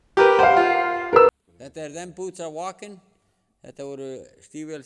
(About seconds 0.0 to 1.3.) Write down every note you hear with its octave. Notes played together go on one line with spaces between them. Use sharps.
G4 A#4 B4
C5 F5 F#5
F4
A#4 B4 E6